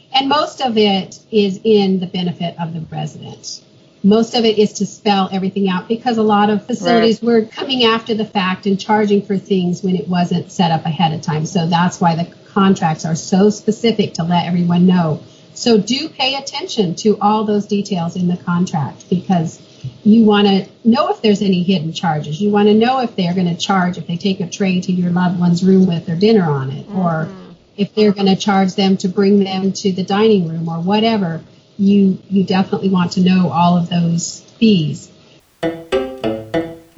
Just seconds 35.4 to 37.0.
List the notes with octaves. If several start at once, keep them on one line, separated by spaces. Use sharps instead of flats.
E3
C4 G4
A2
E3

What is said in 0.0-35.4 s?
And most of it is in the benefit of the resident. Most of it is to spell everything out because a lot of facilities were coming after the fact and charging for things when it wasn't set up ahead of time. So that's why the contracts are so specific to let everyone know. So do pay attention to all those details in the contract because you want to know if there's any hidden charges. You want to know if they're going to charge if they take a tray to your loved one's room with their dinner on it or mm-hmm. If they're going to charge them to bring them to the dining room or whatever. You you definitely want to know all of those fees.